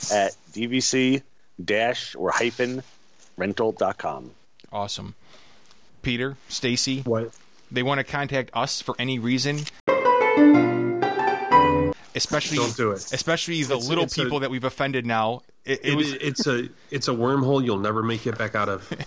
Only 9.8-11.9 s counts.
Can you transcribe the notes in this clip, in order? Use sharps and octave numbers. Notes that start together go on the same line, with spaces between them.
C5 C6
B4 B5
A4 A5
D4 D5
B2 G3 B3 F4 F5
G4 G5
A5
G4 G5
E2 D3 A3 C4 B4 B5